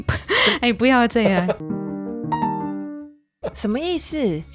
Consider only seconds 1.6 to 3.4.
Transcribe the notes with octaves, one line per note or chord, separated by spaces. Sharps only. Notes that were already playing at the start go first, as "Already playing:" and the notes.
Already playing: D#3
G3
D4
A#3
D#3
A#5
G3 A5
D4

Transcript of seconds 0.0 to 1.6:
哎，不要这样。